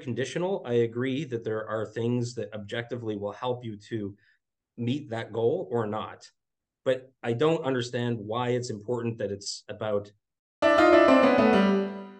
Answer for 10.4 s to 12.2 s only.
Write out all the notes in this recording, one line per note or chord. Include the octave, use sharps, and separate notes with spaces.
D4 E4
D#4 F4
D4 E4
C4 D4
B3 C#4
A3 B3
G3